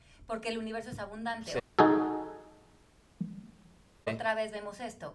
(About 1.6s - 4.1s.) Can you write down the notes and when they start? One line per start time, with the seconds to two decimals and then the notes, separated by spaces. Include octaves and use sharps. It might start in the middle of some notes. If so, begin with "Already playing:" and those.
1.79 D#4 F#4 G#4 A4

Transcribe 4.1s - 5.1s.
Otra vez vemos esto.